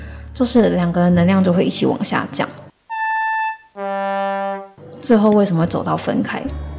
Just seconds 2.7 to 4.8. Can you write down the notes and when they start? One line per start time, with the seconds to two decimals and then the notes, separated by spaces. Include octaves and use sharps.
2.91 A5
3.78 G3